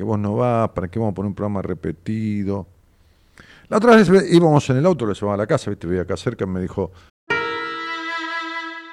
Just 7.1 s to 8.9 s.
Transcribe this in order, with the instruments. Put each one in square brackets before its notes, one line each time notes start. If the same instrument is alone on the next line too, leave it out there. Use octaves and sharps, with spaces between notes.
[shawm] E4 [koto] A#4